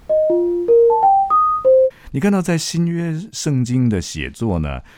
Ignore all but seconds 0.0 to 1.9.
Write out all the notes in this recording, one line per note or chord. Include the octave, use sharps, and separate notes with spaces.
D#5
F4
A#4
A5
G5
D#6
C5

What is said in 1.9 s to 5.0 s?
你看到在新约圣经的写作呢，